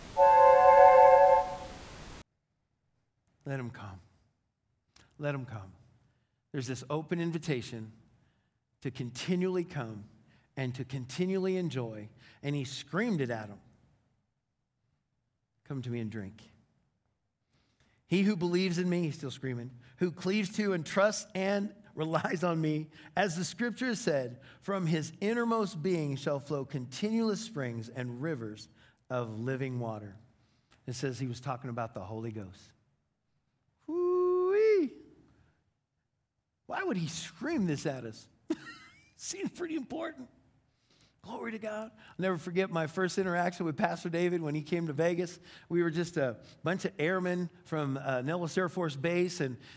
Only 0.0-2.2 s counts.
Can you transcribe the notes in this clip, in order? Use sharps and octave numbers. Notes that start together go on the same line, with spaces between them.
C5 C#5 F#5 A5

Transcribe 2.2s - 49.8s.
Let him come. Let him come. There's this open invitation to continually come and to continually enjoy. And he screamed it at him Come to me and drink. He who believes in me, he's still screaming, who cleaves to and trusts and relies on me, as the scripture has said, from his innermost being shall flow continuous springs and rivers of living water. It says he was talking about the Holy Ghost. Why would he scream this at us? Seems pretty important. Glory to God. I'll never forget my first interaction with Pastor David when he came to Vegas. We were just a bunch of airmen from uh, Nellis Air Force Base, and,